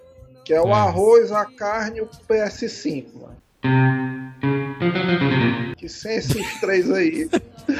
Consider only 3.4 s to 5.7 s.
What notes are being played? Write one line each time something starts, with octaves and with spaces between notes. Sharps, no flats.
C3
C#3
F3
F#3
F3
C#3
C3
A#2